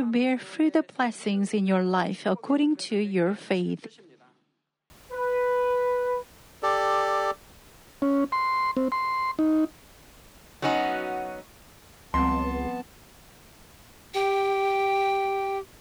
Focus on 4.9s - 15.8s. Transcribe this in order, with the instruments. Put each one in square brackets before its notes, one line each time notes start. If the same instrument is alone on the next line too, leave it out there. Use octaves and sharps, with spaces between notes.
[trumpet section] B4
[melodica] G4 A4 D5
[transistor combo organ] C#4
C6
C4
C6
D#4
[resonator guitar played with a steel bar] F#3 B3 C#4 D#4 F#4
[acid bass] C#2 [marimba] F3 G3 C4 [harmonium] B3 A5 [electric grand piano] C6
[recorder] G4 [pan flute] G5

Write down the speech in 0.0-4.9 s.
you bear fruit of blessings in your life according to your faith.